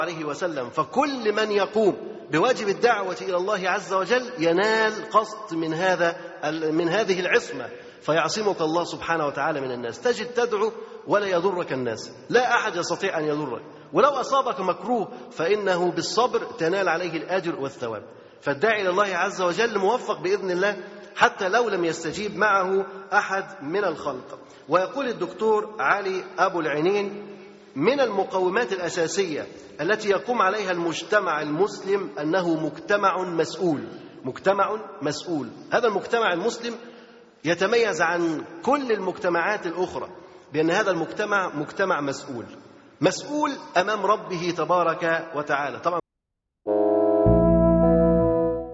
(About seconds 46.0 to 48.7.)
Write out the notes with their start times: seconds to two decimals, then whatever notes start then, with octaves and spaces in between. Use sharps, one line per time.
46.67 G#2 E4
47.26 A#1
47.83 B3